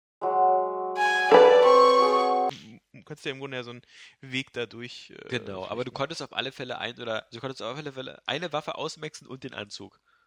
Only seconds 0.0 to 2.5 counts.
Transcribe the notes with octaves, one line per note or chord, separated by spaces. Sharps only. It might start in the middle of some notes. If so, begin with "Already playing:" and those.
F#3 G#3
G#5
G3 G4 A4 B4 D5 E6
C4 C#5 G#5 C#6
F#4 G#4